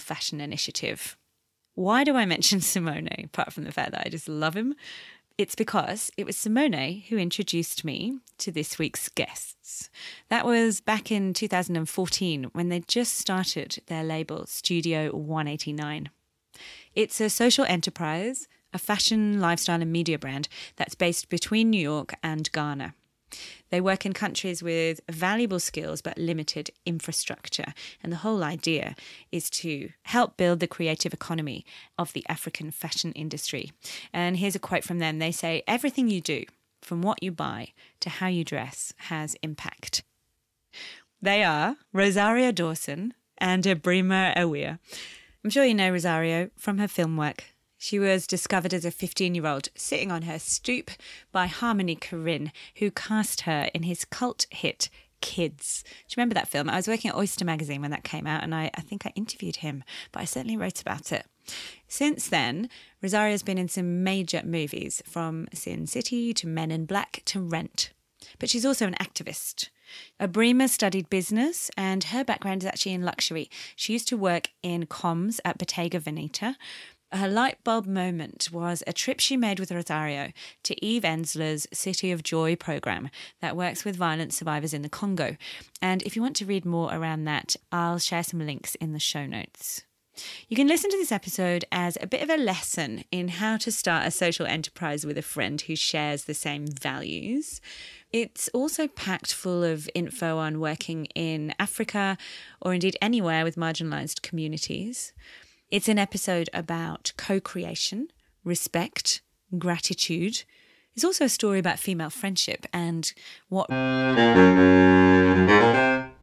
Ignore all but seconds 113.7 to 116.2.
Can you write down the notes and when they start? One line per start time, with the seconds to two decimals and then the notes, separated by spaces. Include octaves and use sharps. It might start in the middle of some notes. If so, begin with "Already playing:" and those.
Already playing: C3
114.16 A#2
114.35 F#2
114.55 F#2
115.35 F#2
115.48 G#2
115.61 A#2
115.74 C3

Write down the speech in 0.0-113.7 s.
Fashion Initiative. Why do I mention Simone, apart from the fact that I just love him? It's because it was Simone who introduced me to this week's guests. That was back in 2014 when they just started their label, Studio 189. It's a social enterprise, a fashion, lifestyle, and media brand that's based between New York and Ghana. They work in countries with valuable skills but limited infrastructure. And the whole idea is to help build the creative economy of the African fashion industry. And here's a quote from them they say, Everything you do, from what you buy to how you dress, has impact. They are Rosario Dawson and Abrima Erwiah. I'm sure you know Rosario from her film work. She was discovered as a 15 year old sitting on her stoop by Harmony Korine, who cast her in his cult hit Kids. Do you remember that film? I was working at Oyster Magazine when that came out, and I, I think I interviewed him, but I certainly wrote about it. Since then, Rosario's been in some major movies, from Sin City to Men in Black to Rent. But she's also an activist. Abrima studied business and her background is actually in luxury. She used to work in comms at Bottega Veneta. Her light bulb moment was a trip she made with Rosario to Eve Ensler's City of Joy program that works with violence survivors in the Congo. And if you want to read more around that, I'll share some links in the show notes. You can listen to this episode as a bit of a lesson in how to start a social enterprise with a friend who shares the same values. It's also packed full of info on working in Africa or indeed anywhere with marginalized communities. It's an episode about co creation, respect, gratitude. It's also a story about female friendship and what